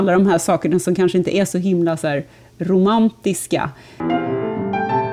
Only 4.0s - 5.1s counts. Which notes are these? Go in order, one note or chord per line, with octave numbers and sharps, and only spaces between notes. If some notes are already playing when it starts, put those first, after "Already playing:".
Already playing: E2
C4 F5
C3
A3
G2
A3 G5
C3 A5